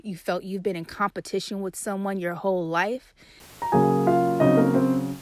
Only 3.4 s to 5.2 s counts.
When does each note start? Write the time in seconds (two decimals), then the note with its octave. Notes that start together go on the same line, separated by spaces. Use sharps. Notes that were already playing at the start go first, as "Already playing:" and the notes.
3.62 A#5
3.72 C#3 F#3 A#3 G#4 G#5
4.06 F4 F5
4.40 C#3 F#3 C4 D#4 D#5
4.57 A#3 A#4
4.74 C4 C5